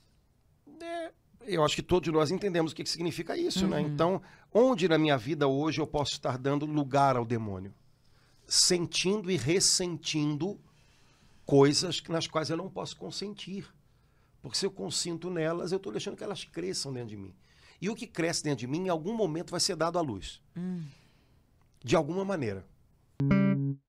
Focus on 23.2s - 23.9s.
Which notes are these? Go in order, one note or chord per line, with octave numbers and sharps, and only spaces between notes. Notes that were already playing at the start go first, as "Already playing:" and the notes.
Already playing: C#3
G3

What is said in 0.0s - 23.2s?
É, eu acho que todos nós entendemos o que, que significa isso, né? Então, onde na minha vida hoje eu posso estar dando lugar ao demônio? Sentindo e ressentindo coisas nas quais eu não posso consentir. Porque se eu consinto nelas, eu estou deixando que elas cresçam dentro de mim. E o que cresce dentro de mim, em algum momento, vai ser dado à luz. De alguma maneira.